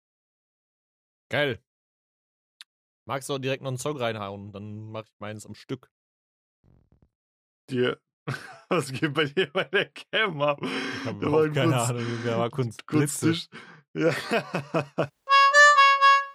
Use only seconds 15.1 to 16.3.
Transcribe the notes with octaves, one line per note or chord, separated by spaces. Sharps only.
C#5
D5
C#5
C#5